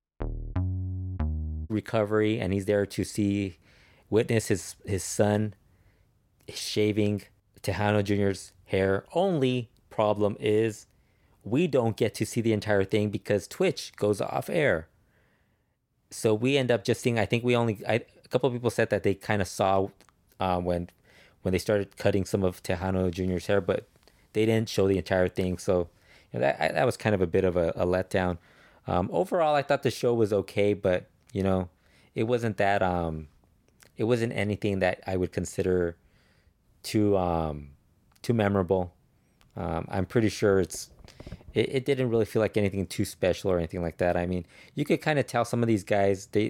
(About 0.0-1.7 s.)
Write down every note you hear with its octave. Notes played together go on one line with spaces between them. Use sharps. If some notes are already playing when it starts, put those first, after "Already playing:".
D#1
F#2
D#2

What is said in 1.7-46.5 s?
recovery, and he's there to see, witness his, his son shaving Tejano Jr.'s hair. Only problem is we don't get to see the entire thing because Twitch goes off air. So we end up just seeing. I think we only. I, couple people said that they kind of saw uh, when when they started cutting some of Tejano Jr.'s hair, but they didn't show the entire thing. So you know, that that was kind of a bit of a, a letdown. Um, overall, I thought the show was okay, but you know, it wasn't that. Um, it wasn't anything that I would consider too um, too memorable. Um, I'm pretty sure it's it, it didn't really feel like anything too special or anything like that. I mean, you could kind of tell some of these guys they,